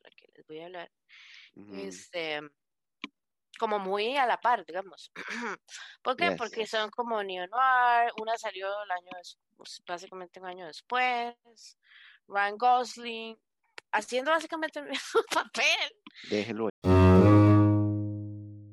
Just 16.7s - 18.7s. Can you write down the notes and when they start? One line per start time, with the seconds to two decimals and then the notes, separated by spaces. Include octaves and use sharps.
16.86 F#2
17.19 G#2